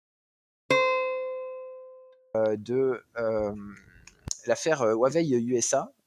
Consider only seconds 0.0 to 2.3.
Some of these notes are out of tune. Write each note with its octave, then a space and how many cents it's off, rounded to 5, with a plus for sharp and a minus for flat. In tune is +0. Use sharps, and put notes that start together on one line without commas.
C5 -25